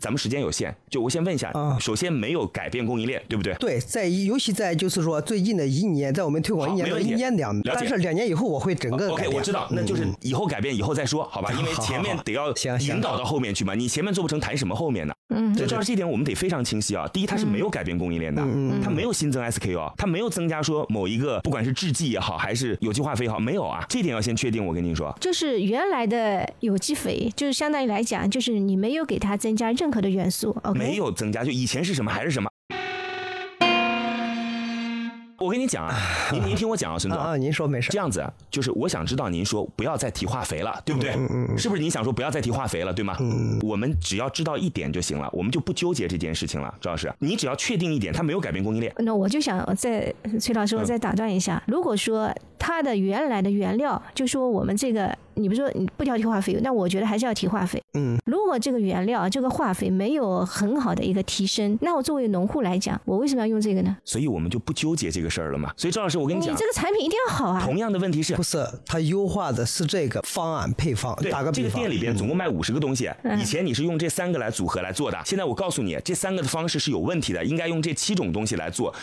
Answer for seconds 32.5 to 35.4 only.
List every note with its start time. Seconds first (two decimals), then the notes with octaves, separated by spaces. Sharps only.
32.71 F#4 G4
33.61 A#3 F4 B4